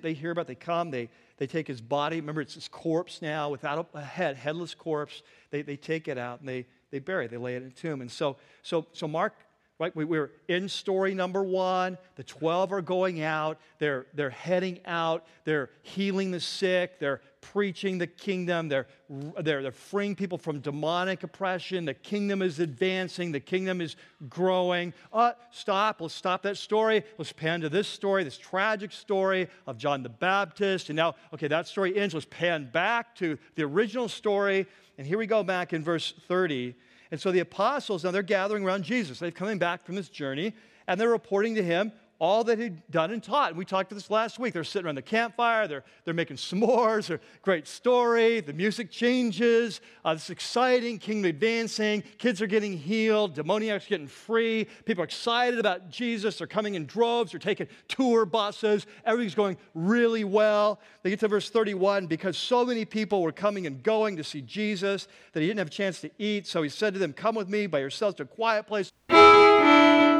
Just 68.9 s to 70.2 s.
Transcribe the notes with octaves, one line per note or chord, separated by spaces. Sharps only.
E4 G#4
D4 E4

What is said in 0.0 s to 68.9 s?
they hear about, they come, they, they take his body. Remember, it's his corpse now, without a head, headless corpse. They, they take it out and they, they bury it, they lay it in a tomb. And so, so, so Mark Right? We, we're in story number one. The 12 are going out. They're, they're heading out. They're healing the sick. They're preaching the kingdom. They're, they're, they're freeing people from demonic oppression. The kingdom is advancing. The kingdom is growing. Uh, stop. Let's stop that story. Let's pan to this story, this tragic story of John the Baptist. And now, okay, that story ends. Let's pan back to the original story. And here we go back in verse 30. And so the apostles, now they're gathering around Jesus. They're coming back from this journey, and they're reporting to him all that he'd done and taught. And we talked to this last week. They're sitting around the campfire, they're, they're making s'mores, they're, great story. The music changes, uh, it's exciting, kingdom advancing, kids are getting healed, demoniacs getting free, people are excited about Jesus, they're coming in droves, they're taking tour buses, everything's going really well. They get to verse 31 because so many people were coming and going to see Jesus that he didn't have a chance to eat. So he said to them, Come with me by yourselves to a quiet place,